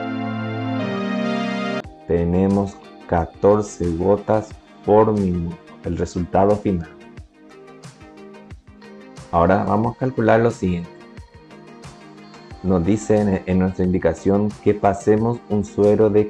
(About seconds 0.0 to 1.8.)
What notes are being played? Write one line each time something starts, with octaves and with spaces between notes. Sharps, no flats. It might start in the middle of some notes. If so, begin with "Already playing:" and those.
Already playing: A2 A3 C4 F5
C3 G3 A#3 D#5
F5